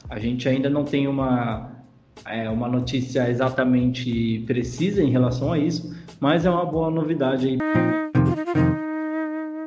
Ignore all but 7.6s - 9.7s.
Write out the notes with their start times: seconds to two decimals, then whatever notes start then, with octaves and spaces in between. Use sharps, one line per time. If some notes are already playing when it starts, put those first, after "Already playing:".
Already playing: D#4
7.75 A#2 F3 C4
8.15 F2 C3 D#3
8.26 G4
8.30 F4
8.36 D#4
8.46 F4
8.55 F2 C3 D#3 D#4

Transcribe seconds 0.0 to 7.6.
A gente ainda não tem uma é, uma notícia exatamente precisa em relação a isso, mas é uma boa novidade aí